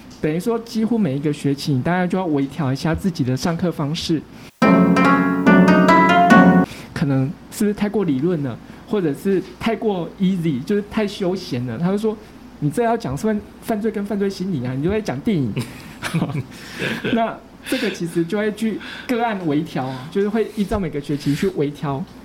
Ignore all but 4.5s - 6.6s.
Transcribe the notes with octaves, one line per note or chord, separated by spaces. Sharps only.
F2 C#3 F#3 A3 C4
C4
C#4
F2 C#3 F#3 A3 D4
D#4
E4
F4
F2 C#3 F#3 A3 F#4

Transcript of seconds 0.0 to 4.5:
等于说几乎每一个学期，你大家就要微调一下自己的上课方式，